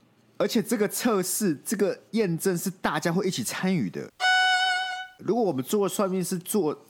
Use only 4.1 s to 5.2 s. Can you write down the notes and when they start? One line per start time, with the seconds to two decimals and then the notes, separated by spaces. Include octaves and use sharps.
4.21 F#5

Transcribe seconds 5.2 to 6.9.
如果我们做算命师做